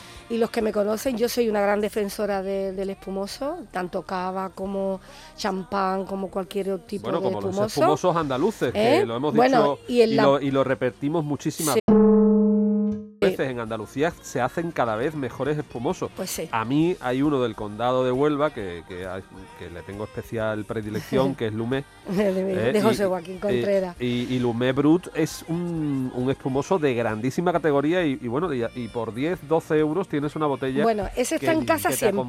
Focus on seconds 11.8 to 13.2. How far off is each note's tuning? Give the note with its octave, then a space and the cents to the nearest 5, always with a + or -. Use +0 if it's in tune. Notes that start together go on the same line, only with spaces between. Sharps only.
G#3 +0 A4 -10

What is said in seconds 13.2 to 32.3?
veces. En Andalucía se hacen cada vez mejores espumosos. Pues sí. A mí hay uno del condado de Huelva que, que, hay- que le tengo especial predilección, que es Lumé. de, ¿eh? de Y- José Joaquín y- Contreras. Y, y Lumé Brut es un, un espumoso de grandísima categoría y, bueno, y, por 10, 12 euros tienes una botella Bueno, ese está en casa que te siempre.